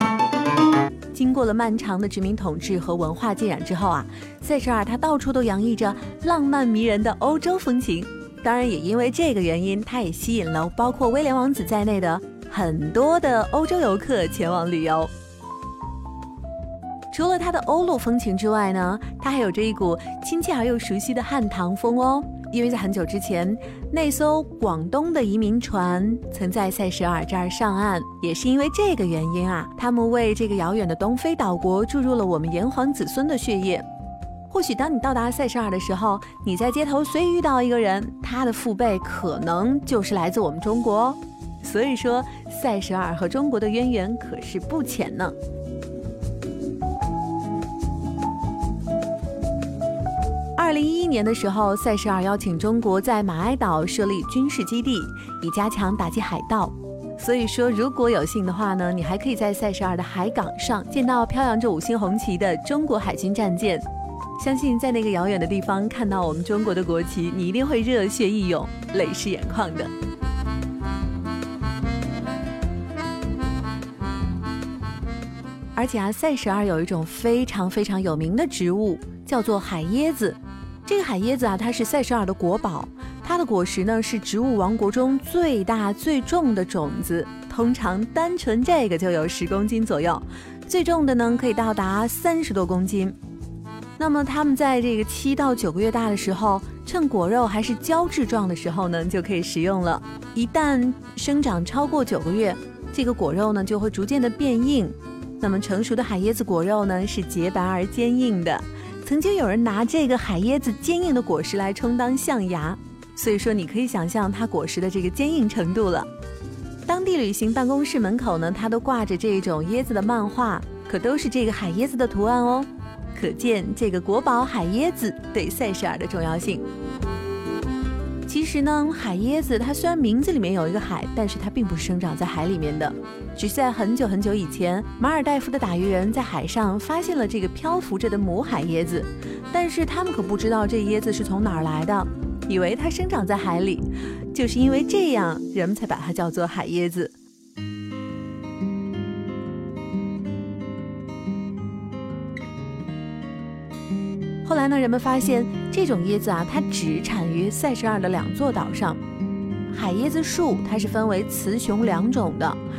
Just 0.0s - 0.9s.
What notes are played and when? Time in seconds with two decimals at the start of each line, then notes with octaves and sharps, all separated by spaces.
0.01 A3
0.19 A5
0.33 D4
0.45 D3
0.57 D#4
0.72 C#3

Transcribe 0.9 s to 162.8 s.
经过了漫长的殖民统治和文化浸染之后啊，塞舌尔它到处都洋溢着浪漫迷人的欧洲风情。当然，也因为这个原因，它也吸引了包括威廉王子在内的很多的欧洲游客前往旅游。除了它的欧陆风情之外呢，它还有着一股亲切而又熟悉的汉唐风哦。因为在很久之前，那艘广东的移民船曾在塞舌尔这儿上岸，也是因为这个原因啊，他们为这个遥远的东非岛国注入了我们炎黄子孙的血液。或许当你到达塞舌尔的时候，你在街头随意遇到一个人，他的父辈可能就是来自我们中国哦。所以说，塞舌尔和中国的渊源可是不浅呢。二零一一年的时候，塞舌尔邀请中国在马埃岛设立军事基地，以加强打击海盗。所以说，如果有幸的话呢，你还可以在塞舌尔的海港上见到飘扬着五星红旗的中国海军战舰。相信在那个遥远的地方看到我们中国的国旗，你一定会热血溢涌、泪湿眼眶的。而且啊，塞舌尔有一种非常非常有名的植物，叫做海椰子。这个海椰子啊，它是塞舌尔的国宝。它的果实呢是植物王国中最大最重的种子，通常单纯这个就有十公斤左右，最重的呢可以到达三十多公斤。那么它们在这个七到九个月大的时候，趁果肉还是胶质状的时候呢，就可以食用了。一旦生长超过九个月，这个果肉呢就会逐渐的变硬。那么成熟的海椰子果肉呢是洁白而坚硬的。曾经有人拿这个海椰子坚硬的果实来充当象牙，所以说你可以想象它果实的这个坚硬程度了。当地旅行办公室门口呢，它都挂着这种椰子的漫画，可都是这个海椰子的图案哦，可见这个国宝海椰子对塞舌尔的重要性。其实呢，海椰子它虽然名字里面有一个海，但是它并不是生长在海里面的。只是在很久很久以前，马尔代夫的打鱼人在海上发现了这个漂浮着的母海椰子，但是他们可不知道这椰子是从哪儿来的，以为它生长在海里。就是因为这样，人们才把它叫做海椰子。后来呢，人们发现这种椰子啊，它只产于塞舌尔的两座岛上。海椰子树它是分为雌雄两种的，